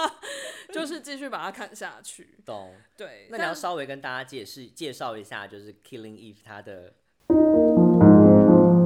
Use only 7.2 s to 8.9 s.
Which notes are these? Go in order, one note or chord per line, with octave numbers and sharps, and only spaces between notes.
D#4
A#3
F3
G#2
C4
F3